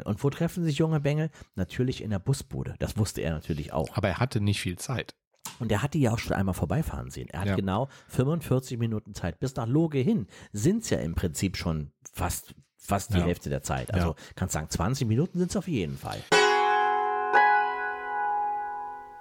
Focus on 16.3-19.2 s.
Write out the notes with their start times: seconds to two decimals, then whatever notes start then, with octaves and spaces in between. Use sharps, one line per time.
16.32 C4 F#4 G#4 B4
17.33 B4 G#5 B5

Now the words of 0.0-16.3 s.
Und wo treffen sich junge Bengel? Natürlich in der Busbude. Das wusste er natürlich auch. Aber er hatte nicht viel Zeit. Und er hat die ja auch schon einmal vorbeifahren sehen. Er hat Ja. genau 45 Minuten Zeit. Bis nach Loge hin sind's ja im Prinzip schon fast, fast die Ja. Hälfte der Zeit. Also Ja. kannst sagen, 20 Minuten sind's auf jeden Fall.